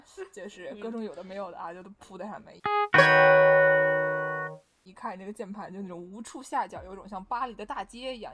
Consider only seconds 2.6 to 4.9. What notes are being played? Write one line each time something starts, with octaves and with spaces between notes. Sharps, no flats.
G#4
D#3 F#4 B4 C#5 G5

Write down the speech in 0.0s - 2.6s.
就是各种有的没有的啊，就都铺在上面。